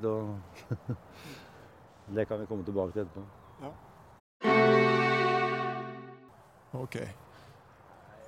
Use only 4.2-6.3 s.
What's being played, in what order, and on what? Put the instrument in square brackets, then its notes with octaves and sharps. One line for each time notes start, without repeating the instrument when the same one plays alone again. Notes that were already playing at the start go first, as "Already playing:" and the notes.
[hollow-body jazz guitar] C3 A3 [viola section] F#4 G4